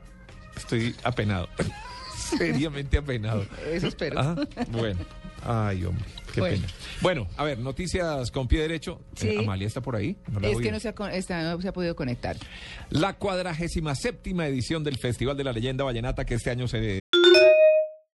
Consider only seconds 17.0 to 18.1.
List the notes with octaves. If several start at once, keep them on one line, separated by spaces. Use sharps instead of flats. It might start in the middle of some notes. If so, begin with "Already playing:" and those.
F4
F#4
D#5